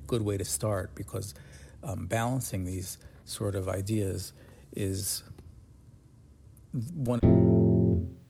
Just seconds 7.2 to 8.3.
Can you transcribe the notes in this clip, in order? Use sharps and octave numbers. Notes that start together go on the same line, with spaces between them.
F2 A2 C3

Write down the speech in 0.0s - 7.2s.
good way to start because um, balancing these sort of ideas is one